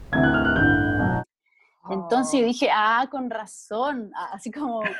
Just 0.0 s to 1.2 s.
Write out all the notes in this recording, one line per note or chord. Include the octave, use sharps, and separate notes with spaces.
D2 C3 E3 G#6
F#6
F6
F#6
A1 G2 D3 G6
B2 F#3